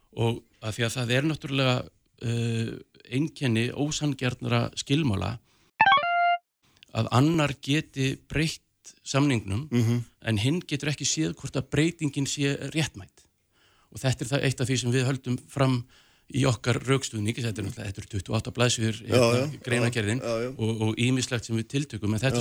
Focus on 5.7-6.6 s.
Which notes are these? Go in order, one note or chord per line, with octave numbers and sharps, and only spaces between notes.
A5
G5
C#6
D5
F5